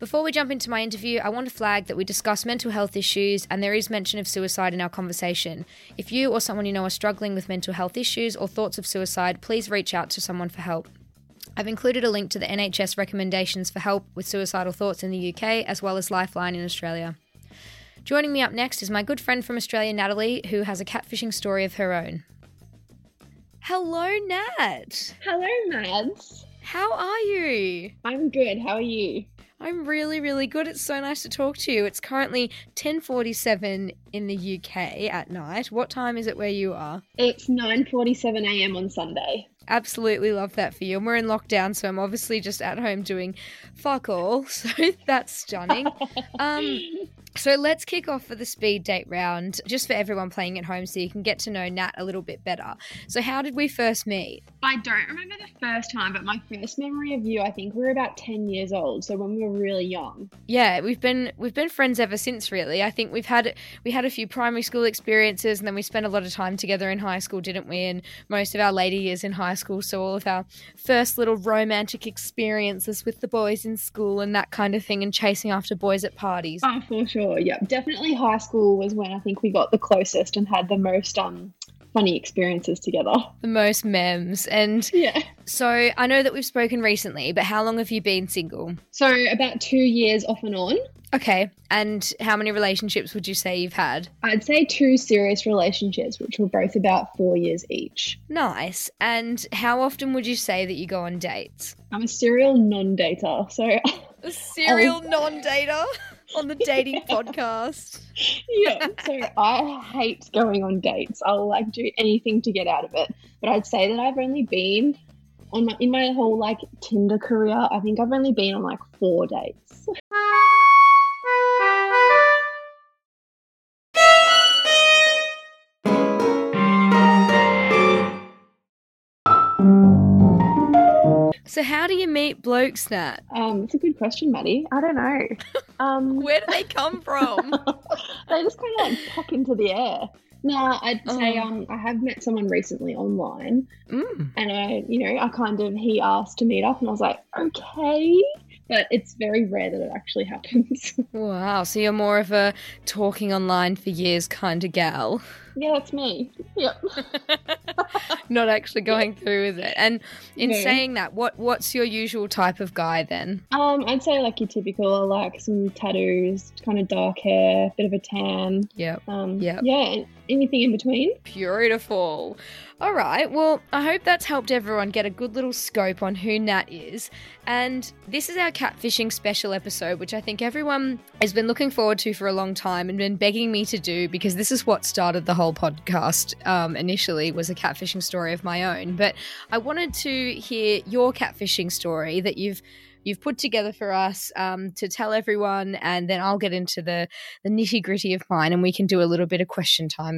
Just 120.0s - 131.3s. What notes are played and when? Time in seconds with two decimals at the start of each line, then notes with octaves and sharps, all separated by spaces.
120.13 G#4
120.33 C#6
121.26 B4
121.60 G4
121.92 B4
122.10 D5
123.96 E5 F5
124.29 F#6
124.65 D#5
125.86 G#3 B3 C#4 E4
126.20 C#4 A#4
126.54 G3 C6
126.92 A#4 D#5 A#5
127.29 G2 A#4 C5 D5
127.71 F#3 A4 D6
129.26 E6
129.59 G3
129.83 G1
130.20 A#1
130.40 A#5
130.56 D4
130.73 F5
130.88 D#5
131.04 D#3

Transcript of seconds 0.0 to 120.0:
Before we jump into my interview, I want to flag that we discuss mental health issues and there is mention of suicide in our conversation. If you or someone you know are struggling with mental health issues or thoughts of suicide, please reach out to someone for help. I've included a link to the NHS recommendations for help with suicidal thoughts in the UK as well as Lifeline in Australia. Joining me up next is my good friend from Australia, Natalie, who has a catfishing story of her own. Hello, Nat. Hello, Mads. How are you? I'm good. How are you? I'm really, really good. It's so nice to talk to you. It's currently 10:47 in the UK at night. What time is it where you are? It's 9:47 a.m. on Sunday. Absolutely love that for you. And we're in lockdown, so I'm obviously just at home doing fuck all. So that's stunning. um, so let's kick off for the speed date round, just for everyone playing at home, so you can get to know Nat a little bit better. So, how did we first meet? I don't remember the first time, but my first memory of you, I think we were about ten years old, so when we were really young. Yeah, we've been we've been friends ever since. Really, I think we've had we had a few primary school experiences, and then we spent a lot of time together in high school, didn't we? And most of our later years in high school, so all of our first little romantic experiences with the boys in school and that kind of thing, and chasing after boys at parties. Oh, for sure sure. Yeah, definitely. High school was when I think we got the closest and had the most um funny experiences together. The most memes. And yeah. So I know that we've spoken recently, but how long have you been single? So about two years off and on. Okay. And how many relationships would you say you've had? I'd say two serious relationships, which were both about four years each. Nice. And how often would you say that you go on dates? I'm a serial non dater. So. A serial non dater? On the dating podcast. yeah, so I hate going on dates. I'll like do anything to get out of it. But I'd say that I've only been on my in my whole like Tinder career, I think I've only been on like four dates.